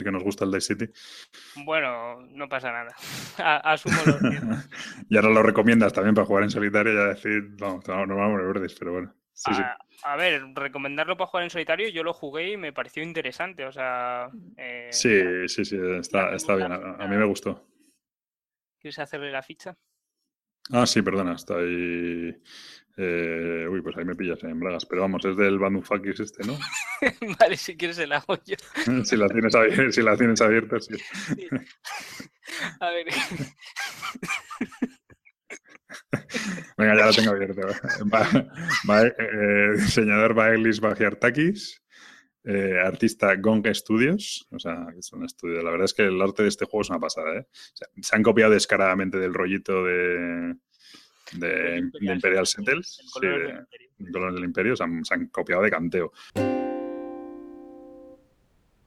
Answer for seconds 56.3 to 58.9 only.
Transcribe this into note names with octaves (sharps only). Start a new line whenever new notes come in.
B3 C4 D4 F4 G4